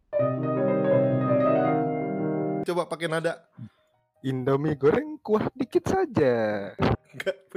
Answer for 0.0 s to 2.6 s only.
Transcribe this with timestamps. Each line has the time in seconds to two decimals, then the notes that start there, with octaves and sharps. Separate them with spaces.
0.13 D5
0.19 C3 D#5
0.37 D#3
0.43 D#5
0.55 G3 C#5
0.68 C5
0.73 D#3
0.84 C#5
0.91 C3 C5
1.10 C3
1.21 D#5
1.28 C3 D5
1.40 D#5
1.46 D#3 E5
1.55 F#5
1.64 D#3 F5
1.82 D#3
2.00 G3
2.18 D#3
2.36 G3